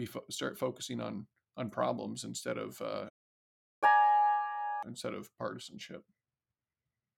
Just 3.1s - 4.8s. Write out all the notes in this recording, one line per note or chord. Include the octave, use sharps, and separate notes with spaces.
D5 G#5 A#5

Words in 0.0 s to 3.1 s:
be fo- start focusing on on problems instead of uh,